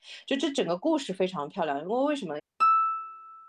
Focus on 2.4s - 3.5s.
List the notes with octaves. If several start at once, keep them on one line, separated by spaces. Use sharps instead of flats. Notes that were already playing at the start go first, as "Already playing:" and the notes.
E6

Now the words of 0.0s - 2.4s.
就这整个故事非常漂亮，因为为什么？